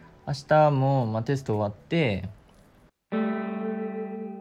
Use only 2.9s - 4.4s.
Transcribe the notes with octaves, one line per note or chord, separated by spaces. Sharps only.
G3 A3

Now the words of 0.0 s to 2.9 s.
明日も、まあ、テスト終わって